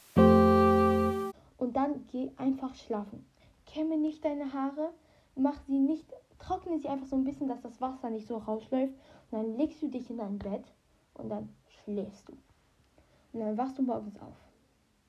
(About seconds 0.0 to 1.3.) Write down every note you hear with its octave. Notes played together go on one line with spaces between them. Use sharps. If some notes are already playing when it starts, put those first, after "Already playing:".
F2 A3 G4 C5